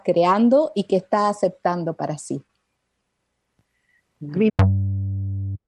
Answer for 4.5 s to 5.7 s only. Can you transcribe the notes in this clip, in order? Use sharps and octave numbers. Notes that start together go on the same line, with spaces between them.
G2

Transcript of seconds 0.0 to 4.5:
creando y que está aceptando para sí. A mí